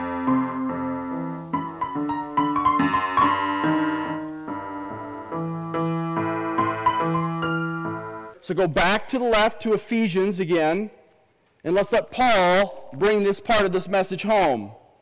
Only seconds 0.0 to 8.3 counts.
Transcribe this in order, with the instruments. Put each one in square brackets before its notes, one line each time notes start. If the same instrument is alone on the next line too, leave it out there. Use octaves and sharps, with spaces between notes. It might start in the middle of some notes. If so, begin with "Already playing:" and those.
Already playing: [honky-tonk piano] F2
C3 C6
F2
E3
F#2 B5
B5
D3
A#5
D3 B5
C#6
C6
F#2
C6
C#6
G2 C6
D#3
D#3
G2
A2
E3
E3
A2
A2 C6
B5
E3
C6
E3 F6
A2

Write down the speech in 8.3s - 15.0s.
So go back to the left to Ephesians again, and let's let Paul bring this part of this message home.